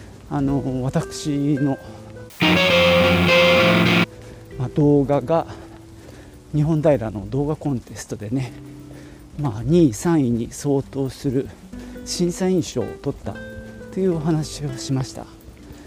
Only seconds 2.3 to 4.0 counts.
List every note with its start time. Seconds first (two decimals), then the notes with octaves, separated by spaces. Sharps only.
2.42 F#2 F3 D#4
2.57 C#5
2.70 F#2 F3 C5
3.00 F#2 F3
3.28 F#2 F3 C5
3.57 A2 F3
3.86 A2 F3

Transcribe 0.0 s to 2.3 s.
あの私の、